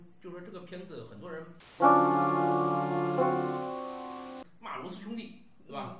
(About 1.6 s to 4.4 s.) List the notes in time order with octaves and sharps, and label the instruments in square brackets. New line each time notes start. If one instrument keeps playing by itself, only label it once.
[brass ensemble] D3 F#3 F4 [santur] F3 C#4 D4
[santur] C4 F#4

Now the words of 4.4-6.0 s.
骂罗斯兄弟，对吧？